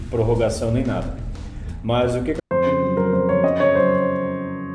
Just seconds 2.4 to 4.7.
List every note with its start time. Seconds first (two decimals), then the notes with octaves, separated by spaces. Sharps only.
2.51 F2 C5
2.66 C#3
2.82 F#3
2.97 F#3 A#4
3.13 F2 C5
3.28 F#3 C#5
3.44 F#2 D#5
3.60 C#3 C#5
3.75 F#3 C5